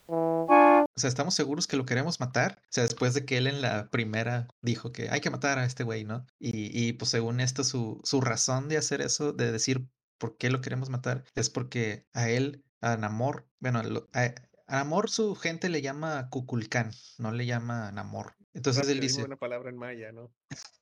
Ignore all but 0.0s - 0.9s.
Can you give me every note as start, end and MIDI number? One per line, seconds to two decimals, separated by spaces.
0.10 0.42 52
0.50 0.84 62
0.50 0.77 65
0.50 0.77 80
0.50 0.77 85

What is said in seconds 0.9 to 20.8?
O sea, ¿estamos seguros que lo queremos matar? O sea, después de que él en la primera dijo que hay que matar a este güey, ¿no? Y, y pues según esto, su, su razón de hacer eso, de decir por qué lo queremos matar, es porque a él, a Namor, bueno, a, a Namor su gente le llama Kukulkan, no le llama Namor. Entonces él dice, una palabra en maya, ¿no?